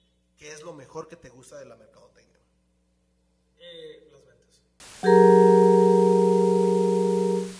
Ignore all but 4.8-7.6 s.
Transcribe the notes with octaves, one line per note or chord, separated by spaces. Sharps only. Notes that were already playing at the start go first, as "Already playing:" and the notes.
F#3 G4 G#4 A#4 A#5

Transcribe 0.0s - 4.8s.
¿Qué es lo mejor que te gusta de la mercadotecnia? Eh, las ventas.